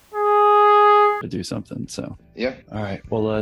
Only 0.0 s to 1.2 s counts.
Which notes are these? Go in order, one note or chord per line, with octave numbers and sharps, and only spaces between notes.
G#4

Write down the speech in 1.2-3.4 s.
to do something. So, yeah. All right. Well, uh,